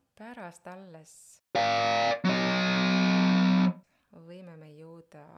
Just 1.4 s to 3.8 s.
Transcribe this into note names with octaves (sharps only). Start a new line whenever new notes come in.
D5 F5
F#3 D#5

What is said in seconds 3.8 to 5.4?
võime me jõuda